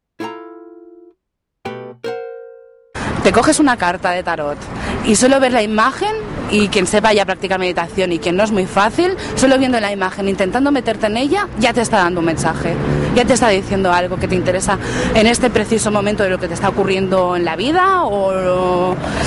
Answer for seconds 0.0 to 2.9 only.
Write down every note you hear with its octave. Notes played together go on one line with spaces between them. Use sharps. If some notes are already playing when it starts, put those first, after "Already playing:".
E4 F4 A4 G5 A#5
B2 A3 G4 B4 G5
A#4 C5 F#5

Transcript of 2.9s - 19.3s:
te coges una carta de tarot y solo ves la imagen y quien sepa ya practicar meditación y quien no es muy fácil, solo viendo la imagen, intentando meterte en ella, ya te está dando un mensaje, ya te está diciendo algo que te interesa en este preciso momento de lo que te está ocurriendo en la vida o,